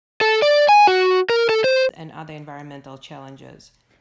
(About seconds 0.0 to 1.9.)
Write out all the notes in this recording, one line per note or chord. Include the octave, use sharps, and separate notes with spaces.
A4
D5
G#5
F#4
A#4
A4
C5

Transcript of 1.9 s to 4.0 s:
and other environmental challenges.